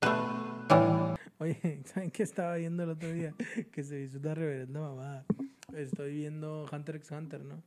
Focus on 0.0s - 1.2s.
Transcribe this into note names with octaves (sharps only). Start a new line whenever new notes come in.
B2 A3 B4
A2 E3 G3